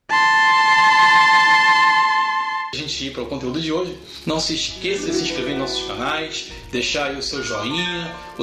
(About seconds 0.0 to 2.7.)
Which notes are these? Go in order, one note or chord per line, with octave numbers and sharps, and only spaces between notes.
A5 C6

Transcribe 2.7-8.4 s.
a gente ir para o conteúdo de hoje, não se esqueça de se inscrever em nossos canais, deixar o seu joinha, o